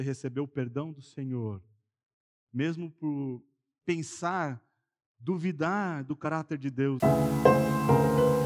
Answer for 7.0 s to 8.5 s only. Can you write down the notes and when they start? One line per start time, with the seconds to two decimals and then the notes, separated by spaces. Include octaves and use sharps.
7.02 D2 C#3 E3 E5
7.45 D2 C#3 E3 C5
7.88 D2 C#3 E3 A#4
8.03 A#4
8.17 B4